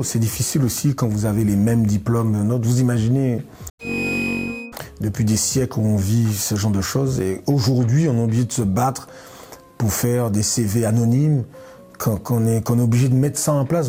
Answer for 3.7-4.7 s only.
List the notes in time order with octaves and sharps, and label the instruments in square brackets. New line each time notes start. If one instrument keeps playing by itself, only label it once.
[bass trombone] F#1 [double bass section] A#3 C4 [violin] D#7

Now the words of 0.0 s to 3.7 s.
C'est difficile aussi quand vous avez les mêmes diplômes. Vous imaginez,